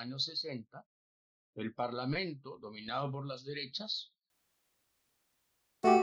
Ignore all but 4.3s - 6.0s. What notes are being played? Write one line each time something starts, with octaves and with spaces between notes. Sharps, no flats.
A3 F#4 G4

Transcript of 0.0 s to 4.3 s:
años 60, el Parlamento, dominado por las derechas,